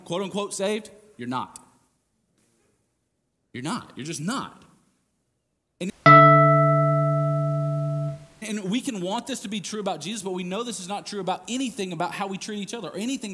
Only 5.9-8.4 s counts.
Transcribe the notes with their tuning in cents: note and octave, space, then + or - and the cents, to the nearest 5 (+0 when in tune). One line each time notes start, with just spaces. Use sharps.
D3 +0 E5 +0